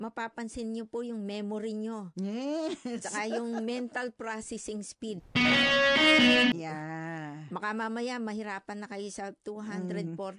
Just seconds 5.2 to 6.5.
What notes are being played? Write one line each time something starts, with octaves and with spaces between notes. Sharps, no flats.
B3
D#4
C#4
D#4
B3